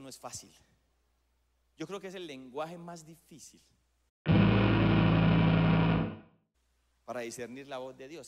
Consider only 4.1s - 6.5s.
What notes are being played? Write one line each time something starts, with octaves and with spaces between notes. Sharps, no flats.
A1 G2 D#3 E3